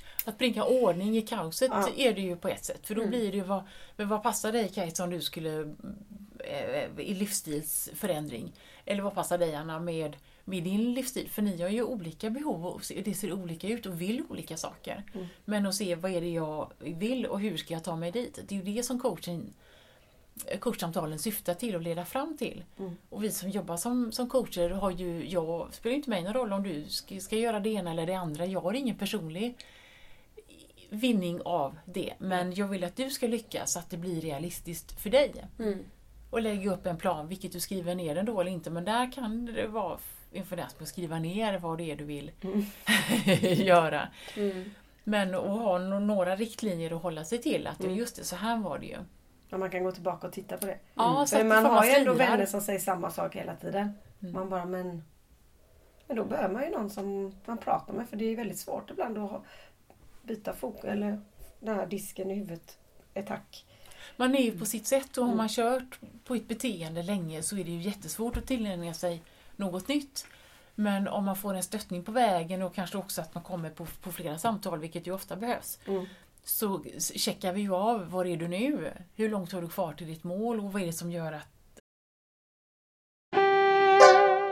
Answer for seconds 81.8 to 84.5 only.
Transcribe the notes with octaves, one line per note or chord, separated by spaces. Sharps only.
G4
C5 D5 F#5